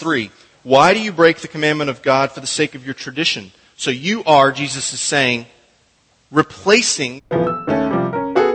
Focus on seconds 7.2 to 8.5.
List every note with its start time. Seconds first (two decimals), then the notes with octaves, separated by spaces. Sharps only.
7.31 D#1 E3 F3 B3
7.47 E6
7.67 D#2 A3 C#4
7.91 C3 F3 G3
8.13 C#4 A#4
8.35 B3 F#4 G#4 A4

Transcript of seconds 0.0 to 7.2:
3. Why do you break the commandment of God for the sake of your tradition? So you are, Jesus is saying, replacing